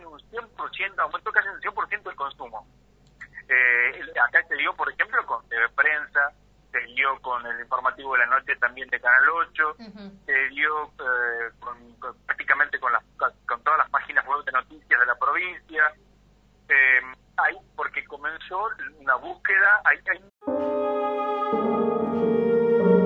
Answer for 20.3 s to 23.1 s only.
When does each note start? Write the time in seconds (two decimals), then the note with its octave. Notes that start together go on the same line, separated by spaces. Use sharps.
20.47 C4 D4 G#4
21.52 A3
21.64 G#3 A#3
22.02 A3 A#4
22.12 A#3
22.22 G3 A3
22.80 F#3 G#3